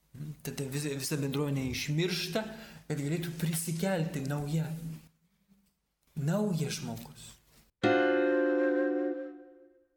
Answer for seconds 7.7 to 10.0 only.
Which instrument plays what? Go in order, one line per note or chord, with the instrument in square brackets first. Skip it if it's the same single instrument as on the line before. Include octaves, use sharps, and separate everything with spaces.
[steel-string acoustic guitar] D4 F4 F#4 [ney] C5